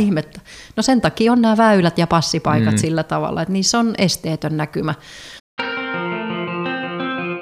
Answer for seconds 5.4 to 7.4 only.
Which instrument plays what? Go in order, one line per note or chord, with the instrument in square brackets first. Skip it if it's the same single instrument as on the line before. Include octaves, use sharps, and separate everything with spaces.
[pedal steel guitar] C4 A#4
C4
F3
A3
F3
F3
C4
F3
C4
F3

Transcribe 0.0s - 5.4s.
ihmettä. No sen takia on nämä väylät ja passipaikat mm. sillä tavalla, että niissä on esteetön näkymä.